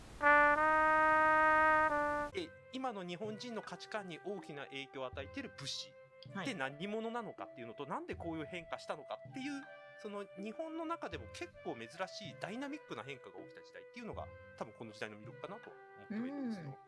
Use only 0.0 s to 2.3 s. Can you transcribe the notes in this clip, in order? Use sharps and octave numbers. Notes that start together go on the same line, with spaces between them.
D4
D#4
D4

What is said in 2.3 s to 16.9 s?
で今の日本人の価値観に大きな影響を与えている武士はい。で何者なのかっていうのと、なんでこういう変化したのかっていうその日本の中でも結構珍しいダイナミックな変化が起きた時代っていうのが多分この時代の魅力かなと思ってはいるんですよ。